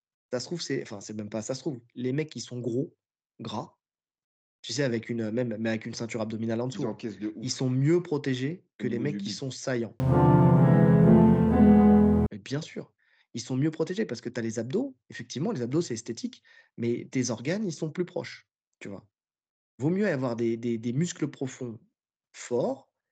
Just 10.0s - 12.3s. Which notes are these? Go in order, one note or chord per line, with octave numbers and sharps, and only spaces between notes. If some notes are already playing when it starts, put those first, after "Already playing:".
Already playing: E2 C3
D3 F3
E3 G#3
F3 A3
E2 B2 G#3 B3